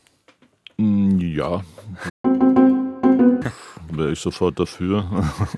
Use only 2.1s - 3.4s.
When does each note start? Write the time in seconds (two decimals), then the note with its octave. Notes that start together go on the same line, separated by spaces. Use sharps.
2.24 C4
2.40 C4
2.56 C4
3.03 C4
3.19 B3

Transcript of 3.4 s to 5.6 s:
wäre ich sofort dafür.